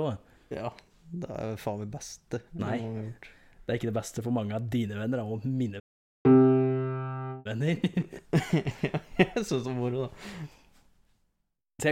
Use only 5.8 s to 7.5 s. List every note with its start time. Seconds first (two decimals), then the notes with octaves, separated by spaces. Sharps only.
6.25 C3